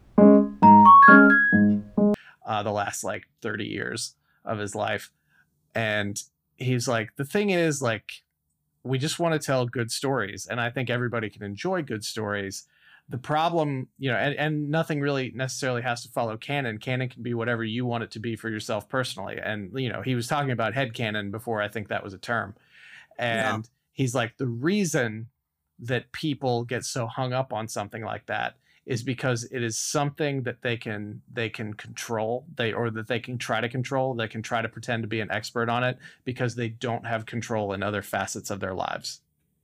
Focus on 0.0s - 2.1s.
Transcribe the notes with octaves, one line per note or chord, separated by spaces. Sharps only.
G#3 C#4
G#2 A#5
C#6
G#6
G#3 C#4 F6
G#6
G#2
G#3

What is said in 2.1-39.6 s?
uh, the last like 30 years of his life. And he's like, the thing is, like, we just want to tell good stories and i think everybody can enjoy good stories the problem you know and, and nothing really necessarily has to follow canon. Canon can be whatever you want it to be for yourself personally. And you know he was talking about head canon before i think that was a term. And he's like the reason that people get so hung up on something like that is because it is something that they can they can control. They or that they can try to control. They can try to pretend to be an expert on it because they don't have control in other facets of their lives.